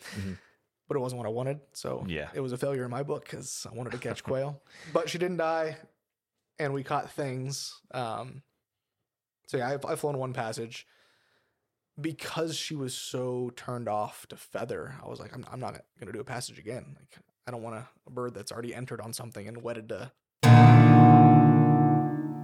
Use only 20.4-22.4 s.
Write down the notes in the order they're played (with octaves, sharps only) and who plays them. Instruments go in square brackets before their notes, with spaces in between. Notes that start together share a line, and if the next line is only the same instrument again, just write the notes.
[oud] A#2 D3 D#3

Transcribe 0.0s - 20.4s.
Mhm. But it wasn't what I wanted, so Yeah. it was a failure in my book because I wanted to catch quail. But she didn't die, and we caught things. Um, so yeah, I've, I've flown one passage because she was so turned off to feather. I was like, I'm, I'm not gonna do a passage again. Like, I don't want a, a bird that's already entered on something and wedded to